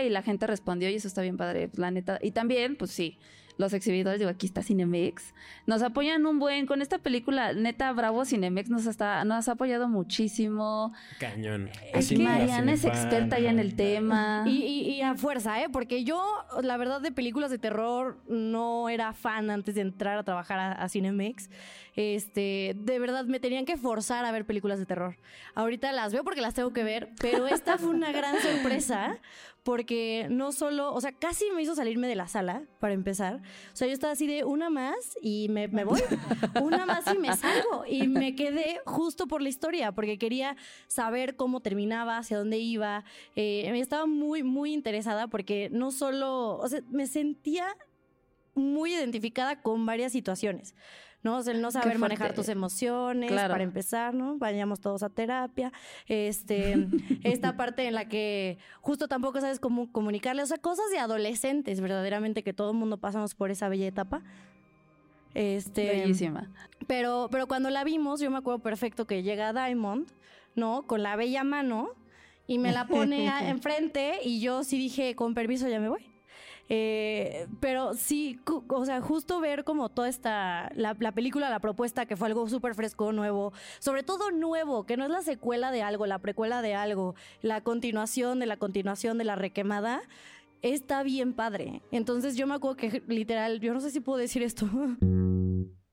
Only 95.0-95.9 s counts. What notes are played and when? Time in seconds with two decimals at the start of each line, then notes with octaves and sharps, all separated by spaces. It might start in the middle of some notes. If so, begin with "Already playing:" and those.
95.02 F#2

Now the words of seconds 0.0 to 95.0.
y la gente respondió y eso está bien padre, la neta. Y también, pues sí, los exhibidores, digo, aquí está Cinemex, nos apoyan un buen, con esta película, neta, bravo, Cinemex nos, está, nos ha apoyado muchísimo. Cañón. Es que Mariana es experta ya en el tema. Y, y- y a fuerza, ¿eh? Porque yo, la verdad, de películas de terror no era fan antes de entrar a trabajar a, a Cinemex. Este, de verdad, me tenían que forzar a ver películas de terror. Ahorita las veo porque las tengo que ver, pero esta fue una gran sorpresa porque no solo, o sea, casi me hizo salirme de la sala, para empezar. O sea, yo estaba así de una más y me, me voy, una más y me salgo. Y me quedé justo por la historia, porque quería saber cómo terminaba, hacia dónde iba. Eh, estaba muy, muy interesada porque no solo, o sea, me sentía muy identificada con varias situaciones. ¿No? O sea, el no saber manejar tus emociones, Claro. para empezar, ¿no? Vayamos todos a terapia. Este, esta parte en la que justo tampoco sabes cómo comunicarle, o sea, cosas de adolescentes, verdaderamente, que todo el mundo pasamos por esa bella etapa. Este, Bellísima. Pero, pero cuando la vimos, yo me acuerdo perfecto que llega Diamond, ¿no? Con la bella mano y me la pone enfrente y yo sí dije, con permiso ya me voy. Eh, pero sí, o sea, justo ver como toda esta, la, la película, la propuesta, que fue algo súper fresco, nuevo, sobre todo nuevo, que no es la secuela de algo, la precuela de algo, la continuación de la continuación de la requemada, está bien padre. Entonces yo me acuerdo que literal, yo no sé si puedo decir esto,